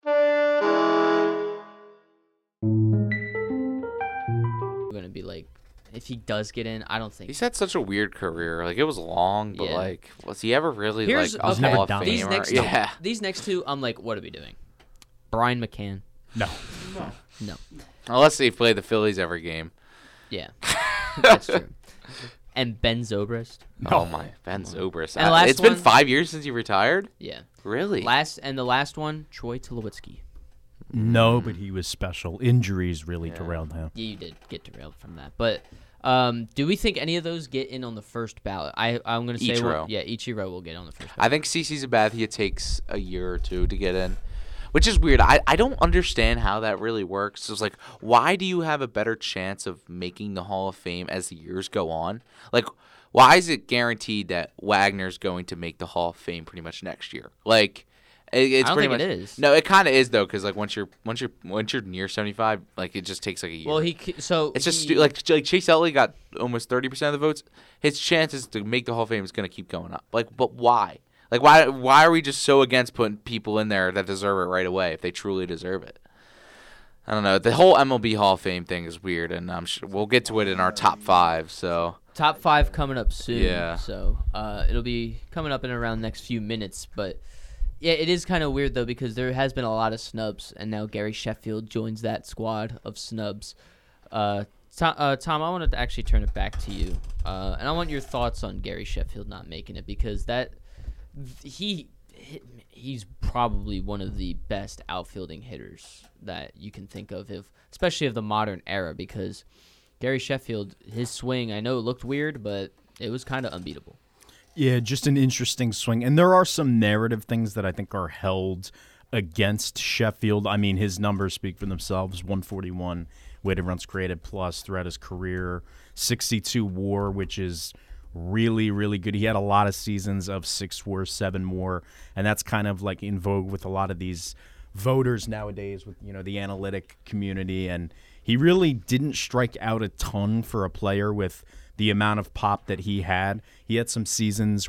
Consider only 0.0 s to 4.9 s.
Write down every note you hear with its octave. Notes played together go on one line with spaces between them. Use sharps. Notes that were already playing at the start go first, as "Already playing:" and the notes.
D4
E3 G#3
A2
G#3
B6
A4
C4
A#4
G5
A#2
B5
G4